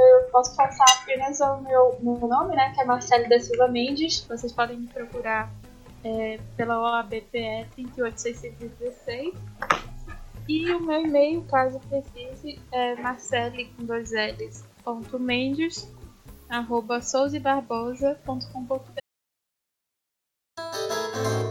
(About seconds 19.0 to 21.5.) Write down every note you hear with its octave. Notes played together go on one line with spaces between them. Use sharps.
E4
D4 G4 A4 D#5
A3 E4 G#4 A#4 B4 E5
A2 D3 A3 C4
F#2 A2 D#3 C5 G5 C6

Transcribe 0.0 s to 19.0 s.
eu posso passar apenas o meu, meu nome, né? Que é Marcelo da Silva Mendes. Vocês podem me procurar é, pela OABPE 38616. E o meu e-mail, caso precise, é marcele com dois L's, souzebarbosa.com.br.